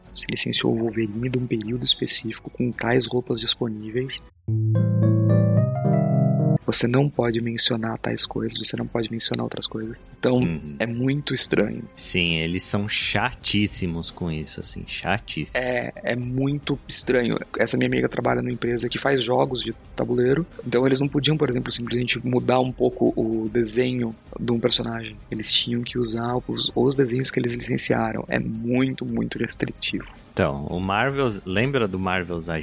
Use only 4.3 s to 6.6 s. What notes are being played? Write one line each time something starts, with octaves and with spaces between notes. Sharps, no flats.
A2
E3 G3 C5
A2 C#5
E3 G3 D5
C3 D#5
F5
D#3 G3
E5
C3
D#3 G3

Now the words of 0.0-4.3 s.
Você licenciou o Wolverine de um período específico com tais roupas disponíveis.